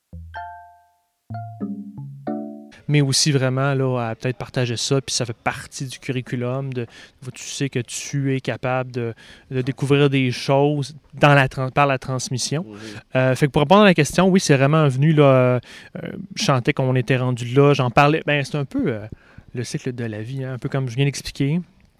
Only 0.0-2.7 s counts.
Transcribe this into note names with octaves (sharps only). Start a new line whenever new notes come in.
E2
F5 A5 G6
A2 F5
G3 G#3 C#4
C#3
A3 D4 F4 D5 E5 F#5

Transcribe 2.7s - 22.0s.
mais aussi vraiment là, à peut-être partager ça. Puis ça fait partie du curriculum. De, tu sais que tu es capable de, de découvrir des choses dans la, par la transmission. Euh, fait que pour répondre à la question, oui, c'est vraiment venu. Là, je chantais qu'on était rendu là. J'en parlais. Ben, c'est un peu euh, le cycle de la vie, hein, un peu comme je viens d'expliquer.